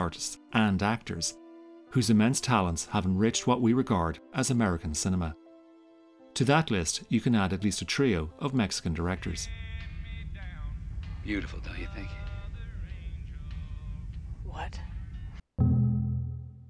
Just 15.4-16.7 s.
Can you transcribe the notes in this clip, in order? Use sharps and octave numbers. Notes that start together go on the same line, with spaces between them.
E2 B2 G#3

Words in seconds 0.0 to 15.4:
artists, and actors, whose immense talents have enriched what we regard as American cinema. To that list, you can add at least a trio of Mexican directors. Beautiful, don't you think? What?